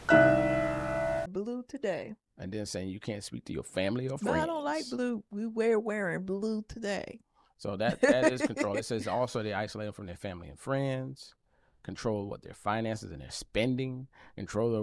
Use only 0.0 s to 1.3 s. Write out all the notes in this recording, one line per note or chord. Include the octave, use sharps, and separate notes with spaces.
C2 D#3 E5 F#6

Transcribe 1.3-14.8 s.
blue today. And then saying you can't speak to your family or friends. I don't like blue. We wear wearing blue today. So that that is control. It says also they isolate them from their family and friends, control what their finances and their spending, control